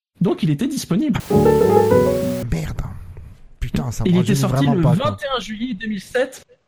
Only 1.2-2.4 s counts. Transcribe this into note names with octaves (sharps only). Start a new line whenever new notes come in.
D2 D3 F#3 G#4
A4
G#2 F#3 A4
G#4
A4
E2 C#3 F#3 B4
C#5
B2 F#3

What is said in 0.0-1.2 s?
Donc, il était disponible.